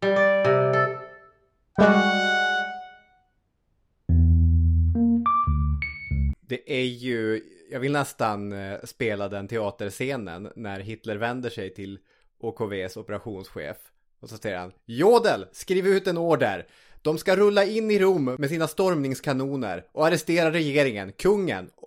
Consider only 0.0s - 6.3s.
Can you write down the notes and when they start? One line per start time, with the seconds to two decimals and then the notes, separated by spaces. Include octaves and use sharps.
0.02 G3
0.16 D5
0.45 C3
0.73 A4
1.78 G3 G#3 F#4 F#5
4.09 E2
4.95 A#3
5.26 D6
5.47 D2
5.82 C#7
6.11 C#2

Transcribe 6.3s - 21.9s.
Det är ju, jag vill nästan eh, spela den teaterscenen när Hitler vänder sig till OKVs operationschef. Och så säger han Jodel, skriv ut en order. De ska rulla in i Rom med sina stormningskanoner och arrestera regeringen, kungen